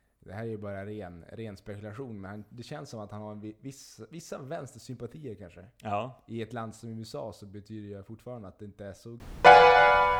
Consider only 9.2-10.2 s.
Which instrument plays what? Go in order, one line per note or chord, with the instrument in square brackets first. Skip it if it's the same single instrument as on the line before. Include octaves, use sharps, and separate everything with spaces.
[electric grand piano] B4 D5 F5 F#5 G#5 B5